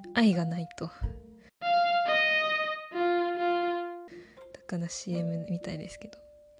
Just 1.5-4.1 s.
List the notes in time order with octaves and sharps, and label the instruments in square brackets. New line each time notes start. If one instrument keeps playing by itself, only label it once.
[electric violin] F5
D#5
F4
F4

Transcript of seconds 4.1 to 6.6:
から CM みたいですけど。